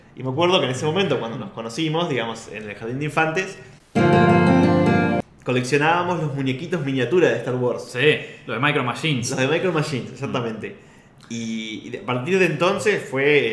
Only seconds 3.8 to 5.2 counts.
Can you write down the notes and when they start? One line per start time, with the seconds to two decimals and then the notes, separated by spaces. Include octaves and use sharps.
3.95 G2 D3 F3 A#3
4.13 A#3
4.29 A#3
4.46 C4
4.63 D4
4.86 A#3